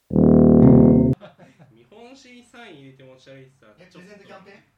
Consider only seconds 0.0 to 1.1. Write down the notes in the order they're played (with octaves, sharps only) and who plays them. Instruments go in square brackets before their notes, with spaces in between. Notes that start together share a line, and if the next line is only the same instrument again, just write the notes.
[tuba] D#1
[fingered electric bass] C3